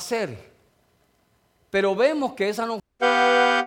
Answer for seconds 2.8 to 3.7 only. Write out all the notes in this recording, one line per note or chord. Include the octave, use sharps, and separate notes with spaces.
B3 G4 B4 F5 F#5 G6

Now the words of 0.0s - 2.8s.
a hacer. Pero vemos que esa no